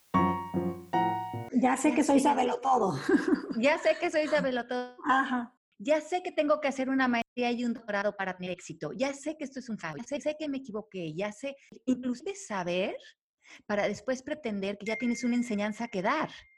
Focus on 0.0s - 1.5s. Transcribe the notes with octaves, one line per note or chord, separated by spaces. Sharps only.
F#2 F3 A#5 C#6
F#2 F3
A2 F3 F#5 A#5
A#2